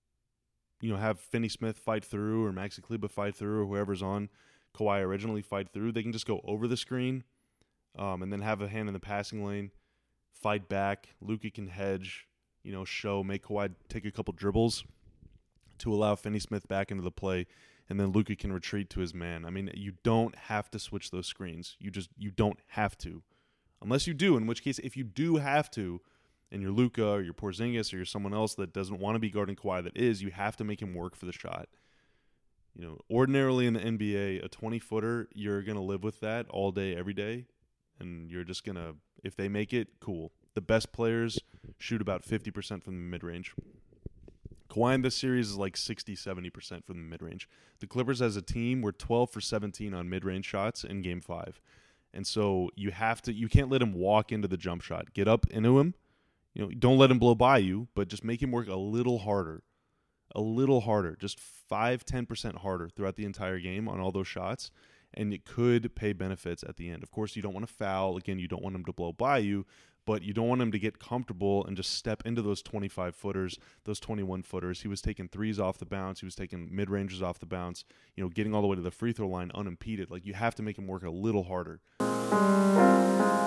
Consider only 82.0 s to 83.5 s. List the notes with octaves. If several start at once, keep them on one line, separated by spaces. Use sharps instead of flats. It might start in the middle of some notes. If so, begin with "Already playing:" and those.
Already playing: A#2 G#3 C4
G3 G#3
C4 F4 A#4
G#3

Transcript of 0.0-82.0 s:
you know, have Finney Smith fight through or Maxi Kleber fight through or whoever's on Kawhi originally fight through, they can just go over the screen um, and then have a hand in the passing lane, fight back. Luka can hedge, you know, show, make Kawhi take a couple dribbles to allow Finney Smith back into the play and then Luka can retreat to his man. I mean, you don't have to switch those screens. You just you don't have to, unless you do. In which case, if you do have to, and you're Luka or you're Porzingis or you're someone else that doesn't want to be guarding Kawhi, that is, you have to make him work for the shot. You know, ordinarily in the NBA, a 20 footer, you're gonna live with that all day, every day, and you're just gonna if they make it, cool. The best players shoot about 50% from the mid range. Kawhi in this series is like 60, 70% from the mid range. The Clippers as a team were 12 for 17 on mid range shots in game five. And so you have to, you can't let him walk into the jump shot. Get up into him. You know, don't let him blow by you, but just make him work a little harder. A little harder, just 5, 10% harder throughout the entire game on all those shots. and it could pay benefits at the end. Of course, you don't want to foul. Again, you don't want them to blow by you, but you don't want him to get comfortable and just step into those 25 footers, those 21 footers. He was taking threes off the bounce. He was taking mid ranges off the bounce, you know, getting all the way to the free throw line unimpeded. Like you have to make him work a little harder